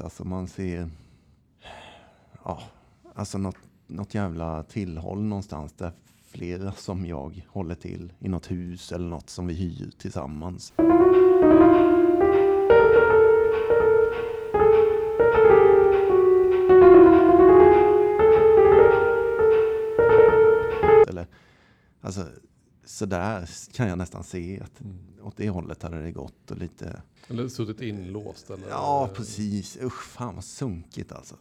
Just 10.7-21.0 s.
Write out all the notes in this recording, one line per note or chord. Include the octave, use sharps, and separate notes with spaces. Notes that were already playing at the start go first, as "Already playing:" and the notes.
E4
F4
F#4
D#4
E4
F4
G4
A#4
A4
A#4
A4
A#4
A4
G#4
A4
A#4
A4
G#4
G4
F#4
F#4
F4
E4
F4
F4
F#4
G#4
G#4
A4
G#4
A4
G4
G#4
A4
A#4
A4
A#4
A4
A#4
A4
G#4
A4